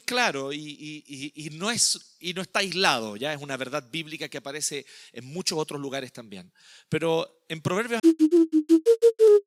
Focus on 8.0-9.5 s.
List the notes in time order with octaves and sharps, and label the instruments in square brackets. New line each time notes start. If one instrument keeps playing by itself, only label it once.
[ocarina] E4
D#4
F4
E4
D#4
E4
A#4
A#4
A4
G#4